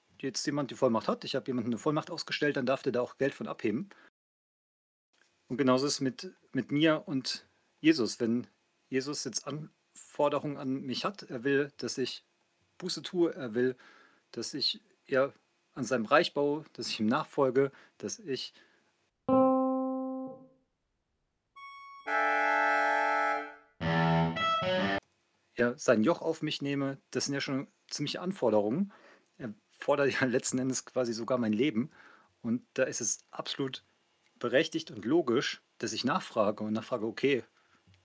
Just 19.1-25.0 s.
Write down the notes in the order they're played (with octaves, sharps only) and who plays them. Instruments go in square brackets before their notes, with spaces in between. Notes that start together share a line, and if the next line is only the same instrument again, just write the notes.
[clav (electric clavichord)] C4
[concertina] C#6
D4 A4 E5 F5 G5 G#5
[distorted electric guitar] E2
E5
F#3
G2 G3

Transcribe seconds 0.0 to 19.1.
jetzt jemand die Vollmacht hat, ich habe jemandem eine Vollmacht ausgestellt, dann darf der da auch Geld von abheben. Und genauso ist es mit, mit mir und Jesus. Wenn Jesus jetzt Anforderungen an mich hat, er will, dass ich Buße tue, er will, dass ich ja an seinem Reich baue, dass ich ihm nachfolge, dass ich